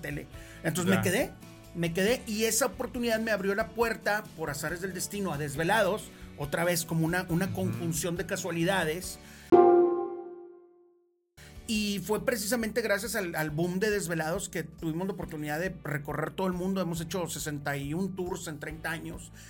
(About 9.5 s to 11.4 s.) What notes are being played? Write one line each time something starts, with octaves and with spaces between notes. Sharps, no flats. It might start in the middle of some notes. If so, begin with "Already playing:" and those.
F4 G4